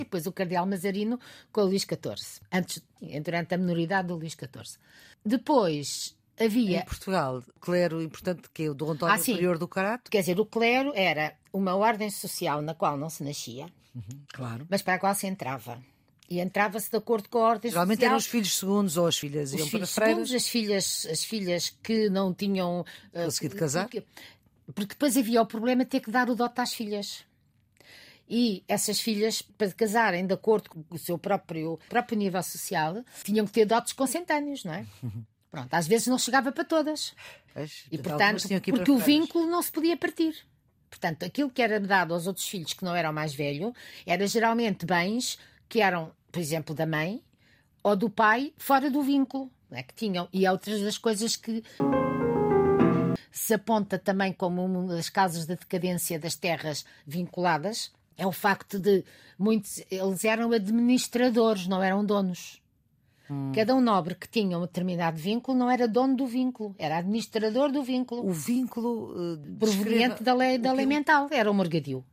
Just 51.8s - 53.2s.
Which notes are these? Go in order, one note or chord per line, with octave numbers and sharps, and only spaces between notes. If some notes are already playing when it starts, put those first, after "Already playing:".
Already playing: E2 C#3 E3 G#4
C5
A#4
G#4
G4
G4
F2 C3 E3 A#3 E4